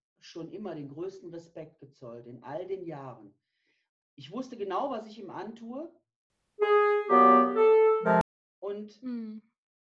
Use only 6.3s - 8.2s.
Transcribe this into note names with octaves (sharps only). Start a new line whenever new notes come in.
G#4
A#2 F#3 B3 G4
A4
C3 F3 G#3 A#4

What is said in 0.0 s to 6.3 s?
schon immer den größten Respekt gezollt in all den Jahren. Ich wusste genau, was ich ihm antue